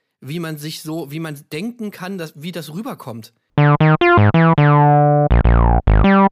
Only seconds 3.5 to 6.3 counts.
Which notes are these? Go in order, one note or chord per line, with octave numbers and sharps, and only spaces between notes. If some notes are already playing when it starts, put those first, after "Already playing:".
D3
D#3
F4
G#2
E3
D3
A#1
A#1
G#1
G3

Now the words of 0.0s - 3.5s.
wie man sich so, wie man denken kann, dass, wie das rüberkommt.